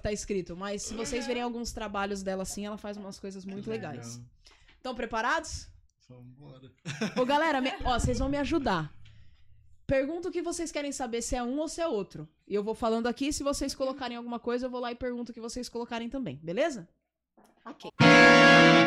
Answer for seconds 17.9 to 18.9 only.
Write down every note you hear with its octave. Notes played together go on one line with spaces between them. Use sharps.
E3 A#3 B3 D4 C#5 F5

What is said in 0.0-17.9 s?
tá escrito. Mas se vocês verem alguns trabalhos dela assim, ela faz umas coisas muito legais. Legal. Estão preparados? Vambora. Ô, galera, me- ó, vocês vão me ajudar. Pergunta o que vocês querem saber, se é um ou se é outro. E eu vou falando aqui, se vocês colocarem alguma coisa, eu vou lá e pergunto o que vocês colocarem também, beleza? Ok.